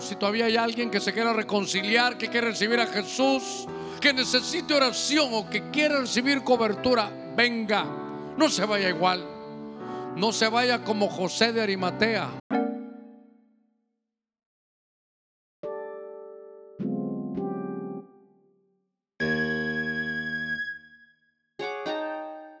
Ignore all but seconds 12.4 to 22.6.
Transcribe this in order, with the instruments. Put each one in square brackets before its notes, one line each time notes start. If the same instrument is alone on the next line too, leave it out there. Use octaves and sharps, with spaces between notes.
[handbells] A3 B3 C#4 A#4 D5 F#5
[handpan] G4 A4 D5
D3 F#3 G#3 B3 C4 F4
F#3 C#4 G4
[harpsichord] D#2 [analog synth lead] G#6
[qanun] G#4 C#5 F#5 D6
D#4 G5 A5 A#5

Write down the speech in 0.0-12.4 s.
Si todavía hay alguien que se quiera reconciliar, que quiera recibir a Jesús, que necesite oración o que quiera recibir cobertura, venga. No se vaya igual. No se vaya como José de Arimatea.